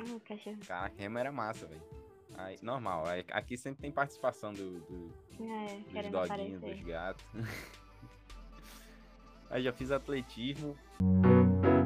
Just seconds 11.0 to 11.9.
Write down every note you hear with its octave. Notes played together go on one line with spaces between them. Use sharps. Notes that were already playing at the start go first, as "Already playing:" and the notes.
Already playing: F#2
B2 F#3 B3
C#3 F#3 B3 E4